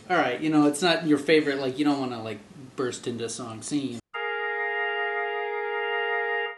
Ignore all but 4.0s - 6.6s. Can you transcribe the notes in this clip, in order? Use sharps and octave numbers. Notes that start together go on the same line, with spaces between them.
G#4 A#4 F5 A#5